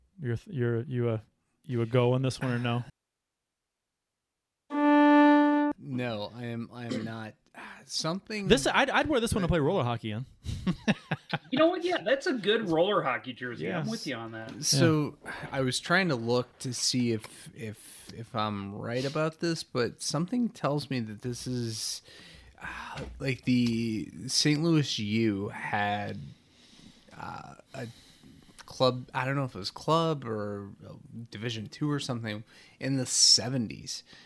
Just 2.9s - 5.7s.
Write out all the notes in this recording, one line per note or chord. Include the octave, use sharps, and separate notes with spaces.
D4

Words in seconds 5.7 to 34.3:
No, I am. I am not. Something. This I'd, I'd wear this one to play roller hockey in. You know what? Yeah, that's a good roller hockey jersey. I'm with you on that. So I was trying to look to see if if if I'm right about this, but something tells me that this is uh, like the St. Louis U had uh, a club. I don't know if it was club or uh, Division Two or something in the '70s.